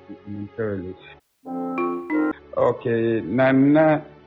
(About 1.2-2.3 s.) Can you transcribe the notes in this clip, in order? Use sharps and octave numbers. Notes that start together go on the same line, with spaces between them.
F2 D3 F3 C4
F4
D3 F3 C4 D#4 F4 A#4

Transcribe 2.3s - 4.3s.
Okay, Nana,